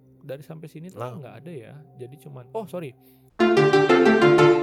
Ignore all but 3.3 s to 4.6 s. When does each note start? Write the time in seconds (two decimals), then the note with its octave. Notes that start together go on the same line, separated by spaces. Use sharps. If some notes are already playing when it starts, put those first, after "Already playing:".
3.39 A3 F4
3.57 D3 G4
3.73 D3 G4
3.89 C4 F4 A4
4.05 A3 G4
4.21 D3 F4
4.38 D3 F4 A4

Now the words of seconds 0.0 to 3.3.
dari sampai sini tuh Lah. nggak ada ya jadi cuman oh sorry